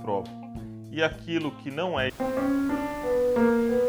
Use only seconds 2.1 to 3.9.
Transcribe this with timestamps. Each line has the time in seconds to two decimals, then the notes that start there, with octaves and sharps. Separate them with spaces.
2.20 C4
2.37 C#4
2.69 D4
3.03 B3
3.36 A#3
3.69 B3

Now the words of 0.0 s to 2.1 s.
prova. E aquilo que não é